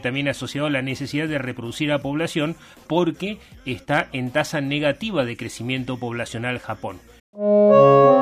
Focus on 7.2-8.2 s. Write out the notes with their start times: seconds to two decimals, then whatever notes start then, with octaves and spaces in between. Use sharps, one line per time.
7.36 G#3
7.69 C#3 C#5
8.03 C4